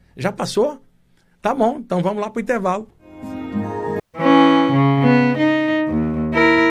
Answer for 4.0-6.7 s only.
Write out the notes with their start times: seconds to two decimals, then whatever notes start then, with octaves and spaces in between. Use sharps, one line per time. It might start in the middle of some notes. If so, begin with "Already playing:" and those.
4.17 E3 C#4
4.72 C#3
5.03 B3
5.38 D#4
5.88 D#2
6.33 E4 A#4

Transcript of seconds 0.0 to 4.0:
Já passou? Tá bom, então vamos lá para o intervalo.